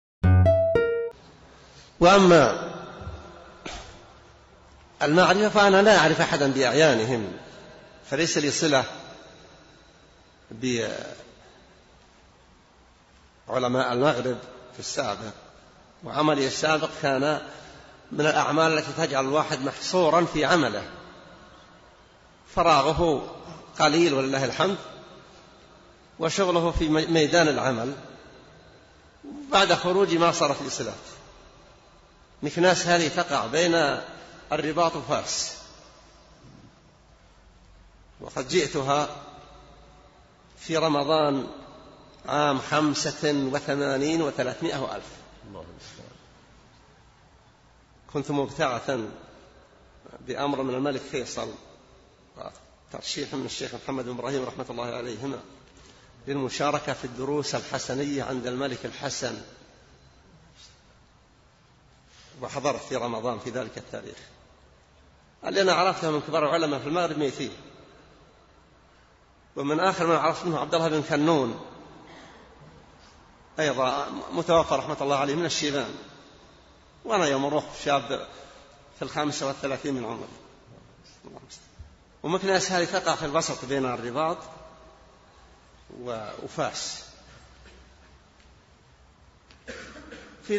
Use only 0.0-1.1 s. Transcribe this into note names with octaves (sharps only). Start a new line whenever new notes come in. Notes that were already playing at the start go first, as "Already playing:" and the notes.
F#2
E5
A#4